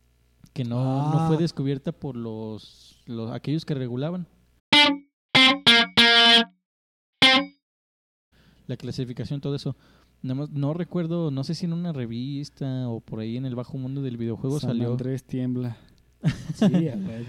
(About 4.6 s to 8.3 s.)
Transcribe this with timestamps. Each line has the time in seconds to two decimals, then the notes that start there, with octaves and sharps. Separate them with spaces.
4.73 D4
5.36 C4
5.67 A#3
5.98 A#3
7.23 C4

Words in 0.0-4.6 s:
Que no, Ah. no fue descubierta por los, los aquellos que regulaban